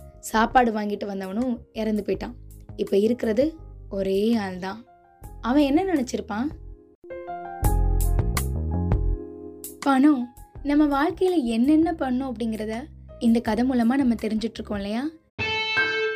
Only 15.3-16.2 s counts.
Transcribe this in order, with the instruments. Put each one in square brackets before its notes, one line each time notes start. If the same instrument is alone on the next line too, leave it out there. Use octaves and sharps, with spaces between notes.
[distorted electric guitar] A4
[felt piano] G6